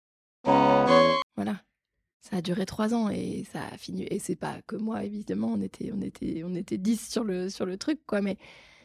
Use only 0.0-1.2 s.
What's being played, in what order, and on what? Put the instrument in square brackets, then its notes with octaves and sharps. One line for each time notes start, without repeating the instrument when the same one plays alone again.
[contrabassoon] C#2 [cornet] B3 [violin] C#4 [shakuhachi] A#5
[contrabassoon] E2 [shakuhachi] C#5 [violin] C6 C#6